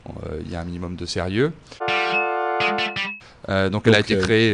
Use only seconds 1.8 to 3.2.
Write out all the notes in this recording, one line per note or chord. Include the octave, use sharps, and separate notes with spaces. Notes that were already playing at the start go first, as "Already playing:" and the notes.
Already playing: F4 A4 D5 F#5
G3
G#3
A3
G3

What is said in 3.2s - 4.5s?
Euh, donc, elle a été créée.